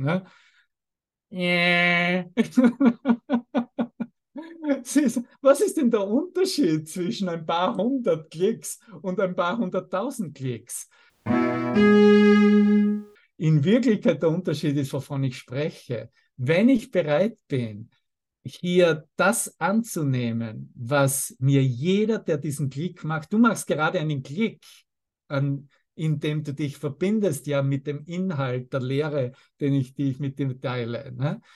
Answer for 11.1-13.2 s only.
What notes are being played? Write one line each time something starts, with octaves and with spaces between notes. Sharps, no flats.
B2 E4
G#3 G#4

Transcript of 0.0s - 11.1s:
Ne? Yeah. Was ist denn der Unterschied zwischen ein paar hundert Klicks und ein paar hunderttausend Klicks?